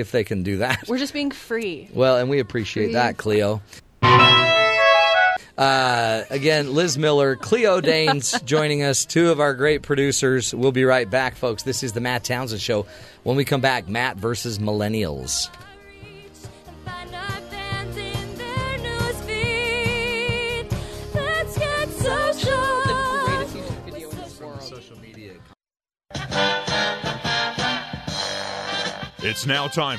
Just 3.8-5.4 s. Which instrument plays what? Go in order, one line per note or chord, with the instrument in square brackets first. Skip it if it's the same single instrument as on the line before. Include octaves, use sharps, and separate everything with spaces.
[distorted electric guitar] B2 [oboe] C6
[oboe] E4 [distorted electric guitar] E5
[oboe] A4
C#5
G#5
F#5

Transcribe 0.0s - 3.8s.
if they can do that. We're just being free. Well, and we appreciate Free. that, Cleo.